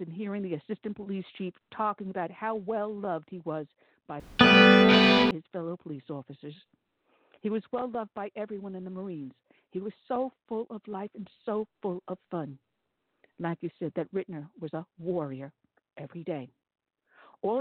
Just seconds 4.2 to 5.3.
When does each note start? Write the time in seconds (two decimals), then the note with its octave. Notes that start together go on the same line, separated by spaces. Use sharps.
4.41 G3 A3 B3 B4
4.90 C2 B4